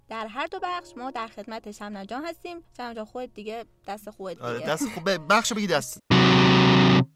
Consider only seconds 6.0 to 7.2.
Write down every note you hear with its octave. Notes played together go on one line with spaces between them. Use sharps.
C3 F#3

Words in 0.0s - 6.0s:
در هر دو بخش ما در خدمت شمنا جان هستیم. شمنا جان خودت دیگه دست خودت دیگه. آره دست خوب بخش بگی دست.